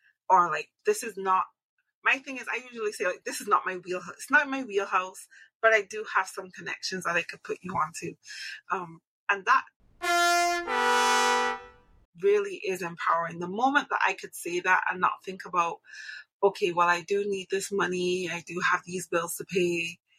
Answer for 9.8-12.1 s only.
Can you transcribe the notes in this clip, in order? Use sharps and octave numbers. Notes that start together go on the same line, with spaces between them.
F4
B3 G4 A4 B4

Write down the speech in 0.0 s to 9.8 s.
or like this is not my thing is I usually say like this is not my wheelhouse. It's not my wheelhouse, but I do have some connections that I could put you onto. Um, and that